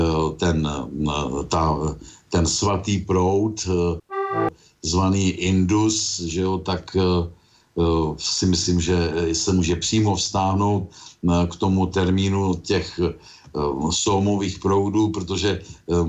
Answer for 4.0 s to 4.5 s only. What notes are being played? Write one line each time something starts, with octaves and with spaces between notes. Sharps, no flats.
G4
A2 E3